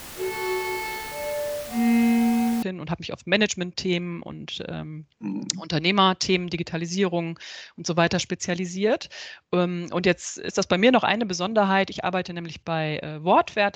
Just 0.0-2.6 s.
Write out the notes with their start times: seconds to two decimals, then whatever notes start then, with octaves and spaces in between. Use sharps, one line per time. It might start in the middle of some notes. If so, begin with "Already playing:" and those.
0.17 F#4 A4
1.11 D5
1.69 A#3 F#5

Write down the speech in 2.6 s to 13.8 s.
und habe mich auf Management-Themen und ähm, mhm. Unternehmerthemen, Digitalisierung und so weiter spezialisiert. Ähm, und jetzt ist das bei mir noch eine Besonderheit. Ich arbeite nämlich bei äh, Wortwert.